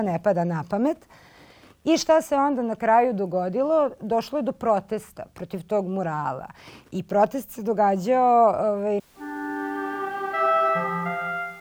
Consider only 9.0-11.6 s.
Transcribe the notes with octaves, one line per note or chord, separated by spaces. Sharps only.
D4 G4
E5
F3
F5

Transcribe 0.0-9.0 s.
ne pada na pamet. Uh, I šta se onda na kraju dogodilo? Došlo je do protesta protiv tog murala. I protest se događao ovaj,